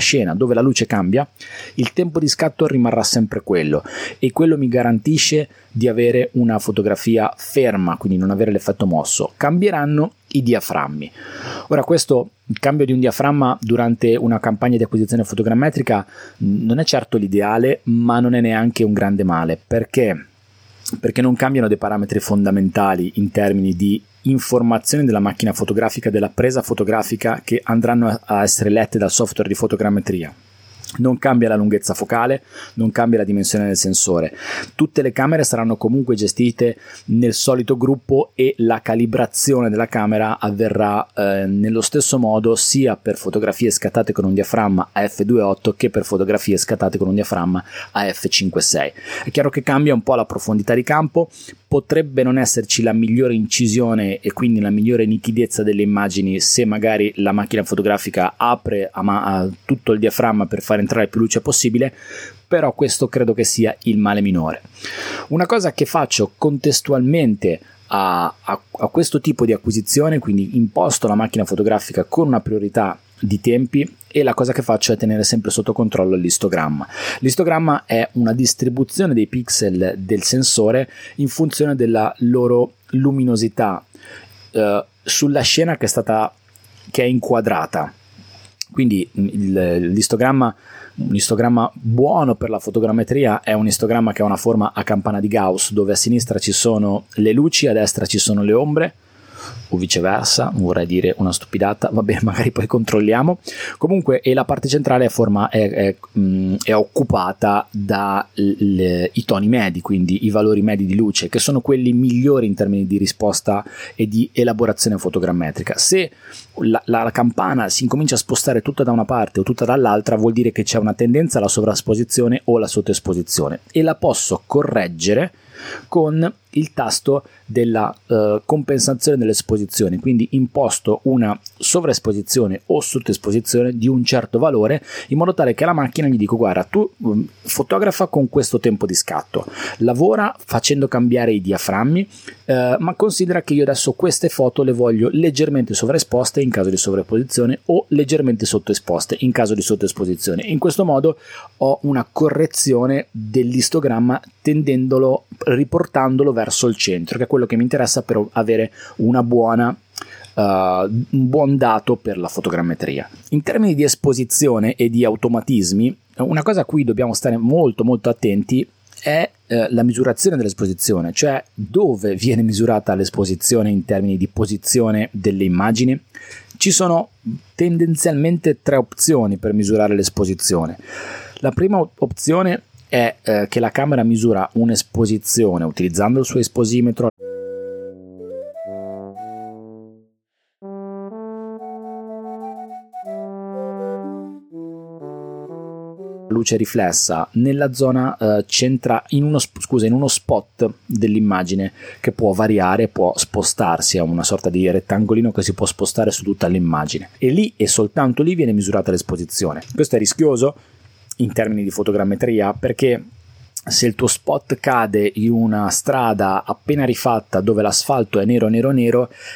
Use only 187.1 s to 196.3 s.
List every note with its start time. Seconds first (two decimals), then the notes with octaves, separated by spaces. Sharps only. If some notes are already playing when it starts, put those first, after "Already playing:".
187.20 F#2 B4
188.19 A4
188.30 C5
188.42 D5
188.54 E5
188.66 G2
189.15 A2 F#5
190.62 G3
191.11 A3
191.60 A3 F#5
191.83 F#5
192.08 E5
192.24 F#5
192.41 G5
192.57 F#5
192.69 F#5
192.93 F#5
193.05 G3 E5
193.54 C5
193.78 B4
194.03 D4
194.52 E3 E4
195.00 D3 F#4
195.49 E3
195.98 F#3 G4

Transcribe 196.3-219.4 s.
luce riflessa nella zona eh, centra in in uno spot dell'immagine che può variare, può spostarsi, è una sorta di rettangolino che si può spostare su tutta l'immagine e lì e soltanto lì viene misurata l'esposizione. Questo è rischioso in termini di fotogrammetria perché se il tuo spot cade in una strada appena rifatta dove l'asfalto è nero nero nero,